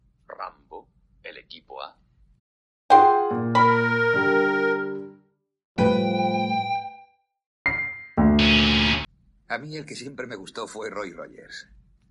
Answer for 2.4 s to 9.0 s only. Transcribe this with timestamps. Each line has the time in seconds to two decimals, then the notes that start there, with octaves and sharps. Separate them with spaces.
2.90 F4 G#4 F#5 G5 C6
3.31 A#2
3.55 A#4 B5
4.13 D3 G3
5.78 A2 F3 G3 A3 B4 G5
7.66 C7
8.17 D2
8.39 A#2 C#4